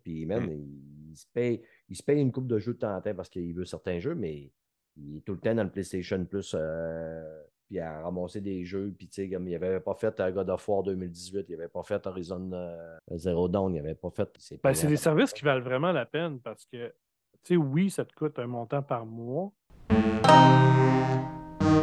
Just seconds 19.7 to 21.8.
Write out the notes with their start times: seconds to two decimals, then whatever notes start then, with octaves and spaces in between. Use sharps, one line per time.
19.90 F2 A2 G#3 A3
20.24 C3 E3 C4 D#4
21.60 D#1 G2 D#3